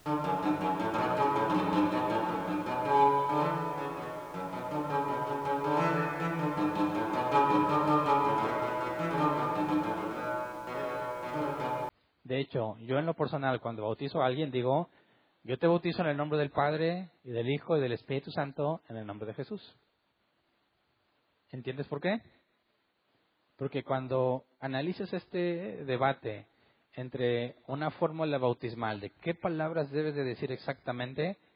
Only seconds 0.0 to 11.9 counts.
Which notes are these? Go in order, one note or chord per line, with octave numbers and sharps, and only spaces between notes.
D3
F#2
G2
F#2
A2
A2
B2
C#3
A2
G2
F#2
G2
B2
A2
F#2
G2
B2
C#3
D3
E3
C#3
B2
F#2
B2
D3
C#3
B2
C#3
C#3
D3
E3
D3
E3
D3
G2
G2
A2
B2
C#3
G2
D3
D3
C#3
A2
A2
B2
B2
B2
E3
C#3
D3
B2
G2
G2
A2
A2
B2
B2
C#3
B2
B2
D3
C#3
B2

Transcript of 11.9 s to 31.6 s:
De hecho, yo en lo personal, cuando bautizo a alguien, digo, yo te bautizo en el nombre del Padre y del Hijo y del Espíritu Santo en el nombre de Jesús. ¿Entiendes por qué? Porque cuando analices este debate entre una fórmula bautismal de qué palabras debes de decir exactamente,